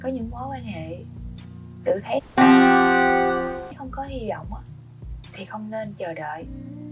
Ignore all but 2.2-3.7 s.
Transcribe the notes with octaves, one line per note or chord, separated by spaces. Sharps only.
F3 C4 G4 F#5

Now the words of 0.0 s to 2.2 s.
có những mối quan hệ tự thấy